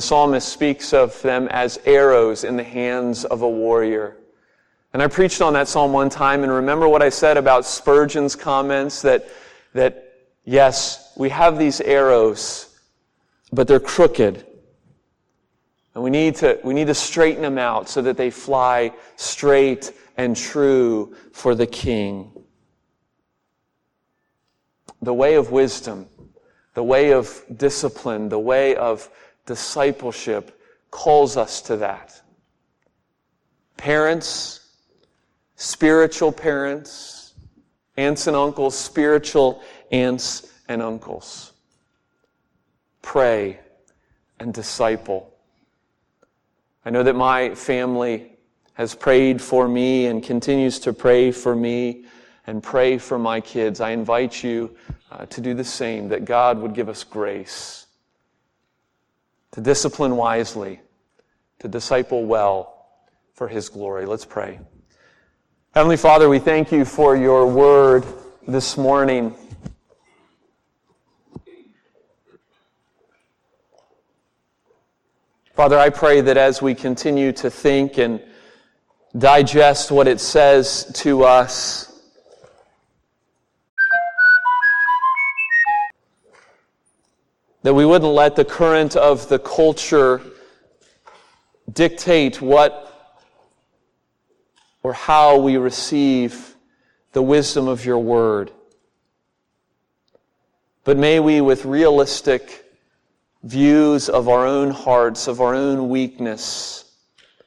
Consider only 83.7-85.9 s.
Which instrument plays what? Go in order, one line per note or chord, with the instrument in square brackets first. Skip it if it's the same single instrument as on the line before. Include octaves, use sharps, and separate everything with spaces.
[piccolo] G6
F5
F#6
B5
G#6
B5
C6
C#7
E7
A#6
G#5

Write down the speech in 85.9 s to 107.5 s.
that we wouldn't let the current of the culture dictate what or how we receive the wisdom of your word. But may we, with realistic views of our own hearts, of our own weakness,